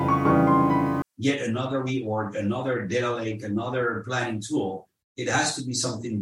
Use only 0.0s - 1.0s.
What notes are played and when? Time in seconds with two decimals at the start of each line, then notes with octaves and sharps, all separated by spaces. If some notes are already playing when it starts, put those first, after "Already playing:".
Already playing: F2 C#3 E3 G3 F5 B5
0.08 C#6
0.25 F2 C#3 E3 G3 C#6
0.47 C6
0.70 B5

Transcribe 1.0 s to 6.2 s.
yet another reorg, another data lake, another planning tool. It has to be something